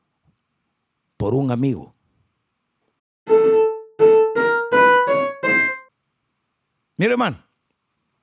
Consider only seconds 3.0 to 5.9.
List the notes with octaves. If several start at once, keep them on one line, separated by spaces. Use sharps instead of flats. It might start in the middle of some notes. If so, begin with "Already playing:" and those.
A4
A4
A#4
B4
C#5
C5